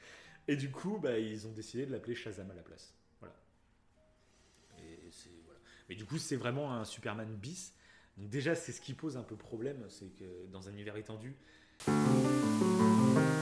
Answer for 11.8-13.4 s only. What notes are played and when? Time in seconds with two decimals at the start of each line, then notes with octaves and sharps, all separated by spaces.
11.87 D2
12.05 C3
12.24 D4
12.43 A2
12.61 F#3
12.80 A2
12.98 C3
13.16 D#3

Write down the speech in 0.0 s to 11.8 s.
Et du coup, bah, ils ont décidé de l'appeler Shazam à la place. Voilà. Mais du coup, c'est vraiment un Superman bis. Déjà, c'est ce qui pose un peu problème, c'est que dans un univers étendu,